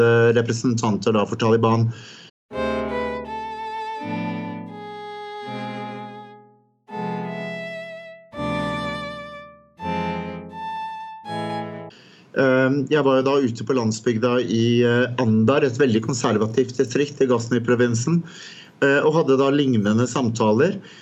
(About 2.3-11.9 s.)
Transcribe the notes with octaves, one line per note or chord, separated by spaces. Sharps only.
D2 C3 G#3 C5
B4
A4
A2 F3 B3 D4
G#4
B2 G#3 C4
C3 F3 G#3 B3 A4
E5
D2 C3 F3 B3 D4 D5
F2 E3 G#3 C4 A5
A5
A2 E3 G#3 G#5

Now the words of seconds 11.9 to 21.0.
Jeg var jo da ute på landsbygda i Andar, et veldig konservativt distrikt i Ghazni-provinsen, og hadde da lignende samtaler.